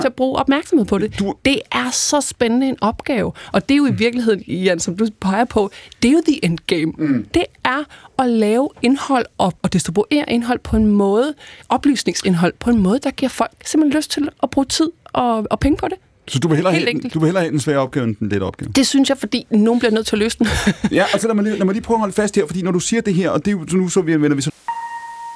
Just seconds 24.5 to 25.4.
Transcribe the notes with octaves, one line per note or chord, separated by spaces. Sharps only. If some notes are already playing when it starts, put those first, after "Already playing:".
A#5